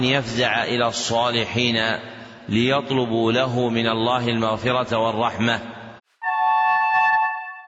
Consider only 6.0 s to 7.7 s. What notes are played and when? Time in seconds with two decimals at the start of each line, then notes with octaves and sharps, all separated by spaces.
6.24 F#5 A5 C#6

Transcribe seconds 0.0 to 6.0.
يفزع إلى الصالحين ليطلبوا له من الله المغفرة والرحمة